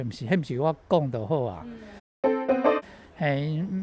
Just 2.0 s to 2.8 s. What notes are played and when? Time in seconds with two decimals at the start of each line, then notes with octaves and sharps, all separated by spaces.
2.24 C4 A4
2.49 B3 C4
2.64 D4 D#4 A4 C5 D5 D#5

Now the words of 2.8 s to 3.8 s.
诶，